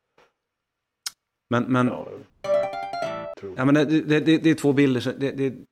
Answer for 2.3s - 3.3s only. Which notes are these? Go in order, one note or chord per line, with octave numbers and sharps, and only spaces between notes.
B2 G3 D5
E5
G5
F5
G5
F5
A2 E3 G3 E5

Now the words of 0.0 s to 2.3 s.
men men, ja,